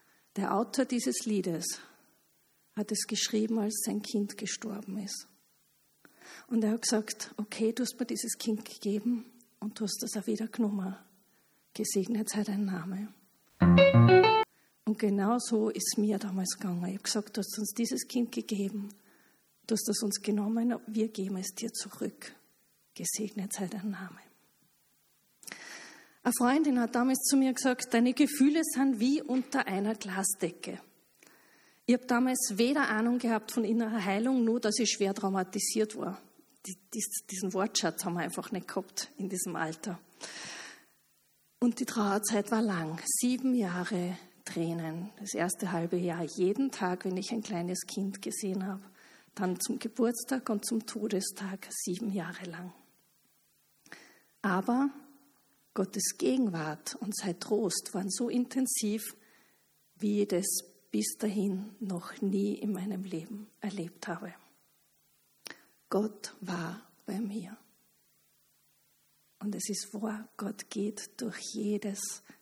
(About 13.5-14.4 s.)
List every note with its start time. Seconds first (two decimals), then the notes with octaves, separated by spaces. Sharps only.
13.62 F2
13.78 C#5
13.94 A#2
14.09 F#4
14.24 A4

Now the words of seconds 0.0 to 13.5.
Der Autor dieses Liedes hat es geschrieben, als sein Kind gestorben ist. Und er hat gesagt, okay, du hast mir dieses Kind gegeben und du hast es auch wieder genommen. Gesegnet sei dein Name.